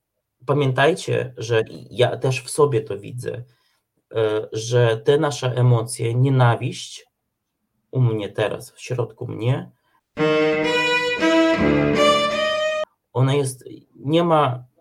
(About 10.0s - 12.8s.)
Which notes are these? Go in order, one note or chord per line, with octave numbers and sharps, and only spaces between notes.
D#3
B4
E4
D2
D5
D#5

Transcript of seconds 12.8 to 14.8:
ona jest, nie ma